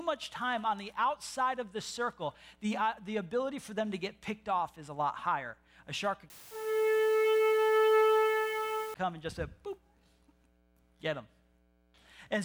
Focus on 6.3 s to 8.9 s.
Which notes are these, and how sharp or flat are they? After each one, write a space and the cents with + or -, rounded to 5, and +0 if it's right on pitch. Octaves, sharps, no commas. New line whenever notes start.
A4 -15